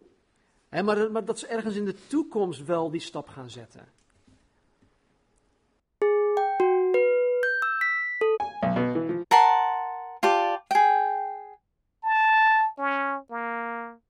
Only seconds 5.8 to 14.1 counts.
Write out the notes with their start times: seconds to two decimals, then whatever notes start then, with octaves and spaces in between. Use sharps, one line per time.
6.02 G#4
6.37 G5
6.60 F#4
6.94 B4
7.43 G6
7.62 E6
7.81 B6
8.21 A4
8.40 G#5
8.63 B1
8.76 B2
8.95 E3
9.09 F3
9.31 A#4 F#5 A5 C6
10.23 F4 G4 D5 A5
10.71 G#4 G5
12.03 A5
12.78 C#4
13.31 A#3